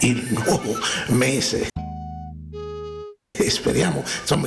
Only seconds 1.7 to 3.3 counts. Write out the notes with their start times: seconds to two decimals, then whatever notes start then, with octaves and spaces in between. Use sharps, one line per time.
1.76 D#2 G#3 F#5
2.53 G#4